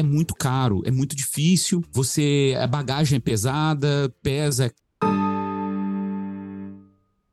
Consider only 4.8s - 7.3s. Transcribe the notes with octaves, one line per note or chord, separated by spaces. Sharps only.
G2 A4 A5 D#6